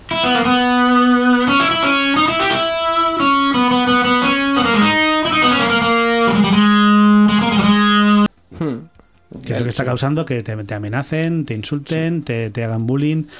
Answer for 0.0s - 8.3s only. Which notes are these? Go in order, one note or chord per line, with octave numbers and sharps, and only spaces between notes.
E4
B3
A#3
B3
C#4
E4
E4
C#4
D#4
E4
G4
E4
C#4
B3
B3
B3
B3
C#4
B3
A#3
G#3
D#4
E4
D#4
B3
C#4
A#3
A#3
A#3
G3
G#3
G3
G#3
G#3
A#3
G#3
G3
G#3